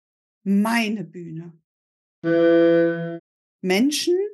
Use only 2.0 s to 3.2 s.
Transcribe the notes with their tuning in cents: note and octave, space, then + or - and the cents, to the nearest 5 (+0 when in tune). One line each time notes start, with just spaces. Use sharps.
E3 +30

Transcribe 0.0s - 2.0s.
meine Bühne.